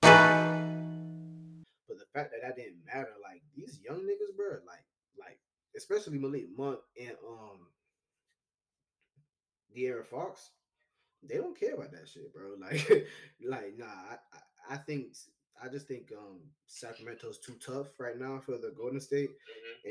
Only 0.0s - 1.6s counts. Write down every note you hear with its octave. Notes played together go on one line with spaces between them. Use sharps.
E3 D#4 F#4 G#4 A4 B4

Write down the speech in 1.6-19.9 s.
But the fact that that didn't matter, like these young niggas, bro, like, like especially Malik Monk and um, De'Aaron Fox they don't care about that shit, bro. Like, like nah. I, I, I think I just think um Sacramento's too tough right now for the Golden State, Mhm.